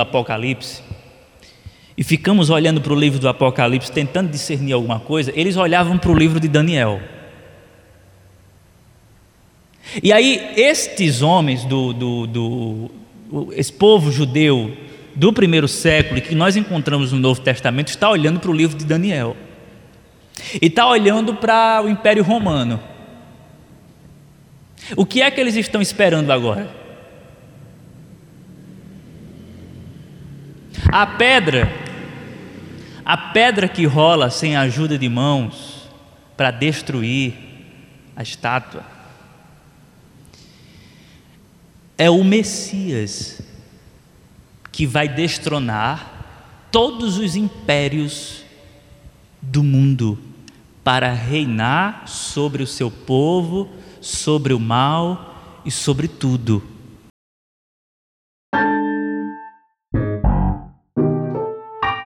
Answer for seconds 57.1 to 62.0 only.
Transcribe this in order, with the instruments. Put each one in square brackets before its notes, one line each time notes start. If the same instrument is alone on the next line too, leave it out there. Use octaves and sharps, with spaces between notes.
[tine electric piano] G#3 D4 A4 [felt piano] A5 G6 A6
[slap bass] G#2
F#1 D2
[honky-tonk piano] B2 D#3 G4
A4
G5 D6 A#6 D7 F7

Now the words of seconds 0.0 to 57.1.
Apocalipse, e ficamos olhando para o livro do Apocalipse tentando discernir alguma coisa, eles olhavam para o livro de Daniel. E aí, estes homens, do, do, do, esse povo judeu do primeiro século, que nós encontramos no Novo Testamento, está olhando para o livro de Daniel. E está olhando para o Império Romano. O que é que eles estão esperando agora? A pedra, a pedra que rola sem a ajuda de mãos para destruir a estátua, é o Messias que vai destronar todos os impérios do mundo para reinar sobre o seu povo sobre o mal e sobre tudo.